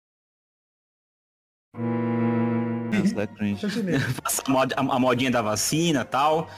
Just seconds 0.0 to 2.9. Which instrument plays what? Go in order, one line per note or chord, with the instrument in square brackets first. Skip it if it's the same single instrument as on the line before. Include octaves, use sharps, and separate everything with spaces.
[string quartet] A#2 E3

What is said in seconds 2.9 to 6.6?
né? Você é cringe. A, mod- a- a modinha da vacina e tal.